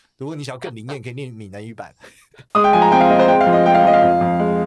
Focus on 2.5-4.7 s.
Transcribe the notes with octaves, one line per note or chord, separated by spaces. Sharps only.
G#3 D#6
G5
F3 G#5
A#5
C4 G5
F5
C4 D#5
C5
G#3 G5
F5
F3
D#5
G#3 G5
F5
F3 D#5
F5
F2
F2
G#3